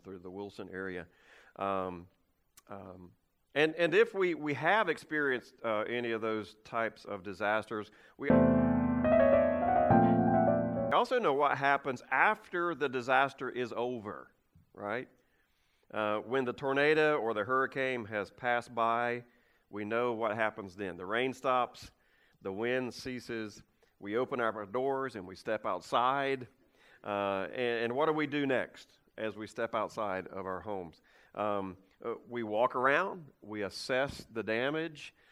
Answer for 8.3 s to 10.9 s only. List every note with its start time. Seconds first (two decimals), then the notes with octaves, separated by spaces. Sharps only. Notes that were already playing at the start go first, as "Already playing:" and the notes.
Already playing: E2 C3 E3 A3 C4 C5 D5
9.04 D#5
9.12 E5
9.19 C#5 D#5
9.33 D5 E5
9.62 F5
9.68 F#5
9.76 D#5 F5
9.90 A#2 F3 A3 C4 F5 G5
10.19 F#5
10.27 G5
10.34 E5 F#5
10.47 D5 E5
10.76 C#5